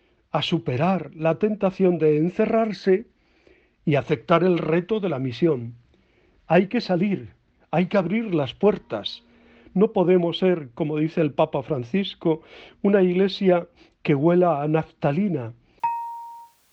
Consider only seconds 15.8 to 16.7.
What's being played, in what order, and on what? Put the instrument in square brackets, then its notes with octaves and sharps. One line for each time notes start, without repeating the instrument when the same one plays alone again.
[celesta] A#5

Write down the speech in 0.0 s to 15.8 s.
a superar la tentación de encerrarse y aceptar el reto de la misión. Hay que salir, hay que abrir las puertas. No podemos ser, como dice el Papa Francisco, una iglesia que huela a naftalina,